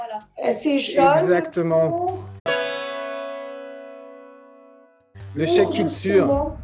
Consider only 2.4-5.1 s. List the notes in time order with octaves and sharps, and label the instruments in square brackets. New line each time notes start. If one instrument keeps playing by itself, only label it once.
[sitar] B3 C#4 C#5 [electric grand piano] B4 E5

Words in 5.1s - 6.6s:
Le chèque culture.